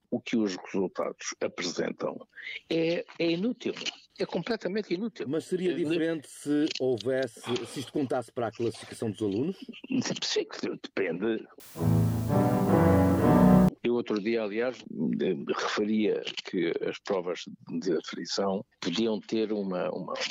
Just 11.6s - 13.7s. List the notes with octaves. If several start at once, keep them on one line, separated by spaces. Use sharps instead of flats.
A1 E2
B2 D3 F#3 G3
F#2 A#2 D3 E3 C#4
A#1 D#2 D3 D#3 F#3 B3